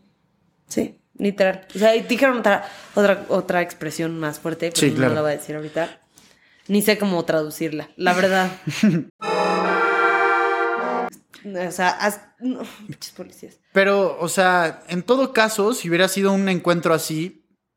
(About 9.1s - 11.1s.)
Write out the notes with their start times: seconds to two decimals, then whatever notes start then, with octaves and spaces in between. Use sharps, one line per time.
9.22 F#2 E3 G#3 A4 D#6 E6
9.63 F4 G4 A#4 G5
10.78 F#3 G#3 A#3 B3